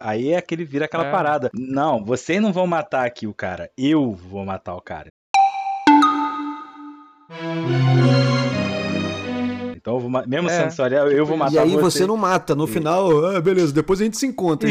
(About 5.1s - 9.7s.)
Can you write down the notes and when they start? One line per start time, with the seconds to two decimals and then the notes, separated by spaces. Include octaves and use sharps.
5.34 G5
5.87 D4
6.02 D#6
7.29 E3 E4
7.62 C3 F4 F#5
7.96 C3 B3 C#5 C6 F6 C7
8.48 E2 G2 D#5 D#6
9.18 B3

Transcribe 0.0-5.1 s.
Aí é aquele vira aquela é. parada. Não, vocês não vão matar aqui o cara. Eu vou matar o cara.